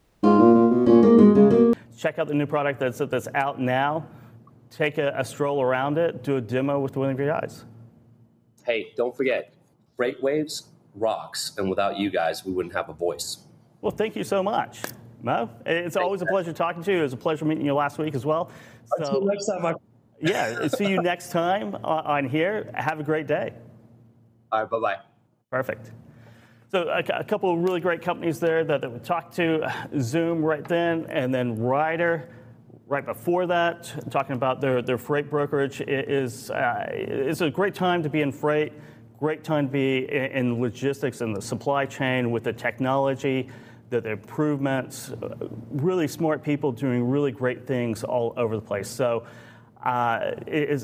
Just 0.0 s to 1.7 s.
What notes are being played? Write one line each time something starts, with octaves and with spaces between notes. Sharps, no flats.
G#2 F4
A#2
A#2
B2
A#2 C#4
G#2 A#3
B2 G#3
C#3 G#3
B2 A#3